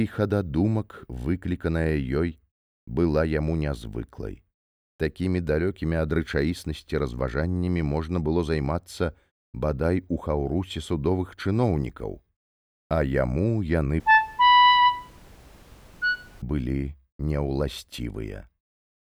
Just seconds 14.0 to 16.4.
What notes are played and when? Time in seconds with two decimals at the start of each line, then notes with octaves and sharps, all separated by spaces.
14.06 A5
14.39 B5
16.02 F#6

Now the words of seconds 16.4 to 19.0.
былі няўласцівыя.